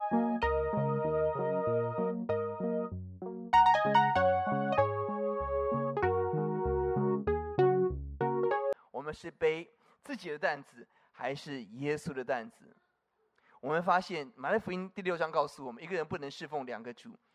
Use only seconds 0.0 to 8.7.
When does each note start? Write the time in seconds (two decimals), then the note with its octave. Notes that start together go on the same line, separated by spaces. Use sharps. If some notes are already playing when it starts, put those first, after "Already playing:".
Already playing: D#5 G#5
0.11 F#3 A#3
0.42 C#2 A#4 D#5
0.73 C#3 G#3
1.04 D#2
1.35 C#3 F#3
1.67 A#2
1.98 F#3 A#3
2.29 G#2 A#4 D#5
2.60 F#3 A#3
2.92 F#2
3.22 F#3 A#3
3.53 C#2 F#5 A#5
3.66 A#5
3.74 D#5 G#5
3.85 C#3 G#3
3.94 F#5 A#5
4.15 F#2 C#5 F#5
4.47 C#3 G#3
4.72 D#5
4.78 G#2 G#4 C#5
5.09 G#3
5.40 C#2
5.72 C#3 A#3
5.97 G#4
6.02 F#2 F#4 A#4
6.33 D#3 G#3
6.65 C#2
6.96 C#3 G#3
7.27 D#2 G#4
7.58 C#3 F#3 F#4
7.90 C#2
8.21 C#3 A#3 F#4 A#4
8.43 A#4
8.51 G#4 C#5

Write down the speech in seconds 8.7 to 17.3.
我们是背自己的担子，还是耶稣的担子。我们发现马太福音第六章告诉我们，一个人不能侍奉两个主。